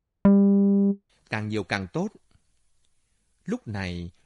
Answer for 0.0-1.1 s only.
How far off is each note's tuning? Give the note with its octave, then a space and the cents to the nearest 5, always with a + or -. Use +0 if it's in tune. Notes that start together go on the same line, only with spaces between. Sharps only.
G3 +25